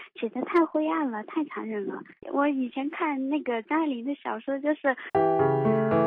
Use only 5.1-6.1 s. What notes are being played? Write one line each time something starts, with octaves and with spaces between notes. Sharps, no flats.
E3 G4
C#3
A3
E3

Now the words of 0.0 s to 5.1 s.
写的太灰暗了，太残忍了。我以前看那个张爱玲的小说，就是